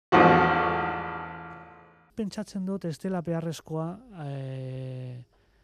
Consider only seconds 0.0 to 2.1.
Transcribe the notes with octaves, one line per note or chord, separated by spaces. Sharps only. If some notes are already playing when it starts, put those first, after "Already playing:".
A1 E2 G#2 F3 F#4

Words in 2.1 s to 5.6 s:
pentsatzen dut ez dela beharrezkoa e,